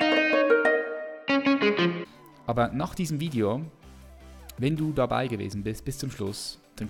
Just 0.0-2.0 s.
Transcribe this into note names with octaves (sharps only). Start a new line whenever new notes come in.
D#4 F5
C#5
D#5
C#5
A#4
D#5
C#4
C#4
G#3
F3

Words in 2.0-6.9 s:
Aber nach diesem Video, wenn du dabei gewesen bist bis zum Schluss, dann